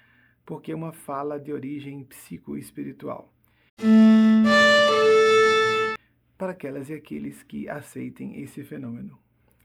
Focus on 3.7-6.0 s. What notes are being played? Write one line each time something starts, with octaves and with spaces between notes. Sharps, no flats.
A3
D5
A4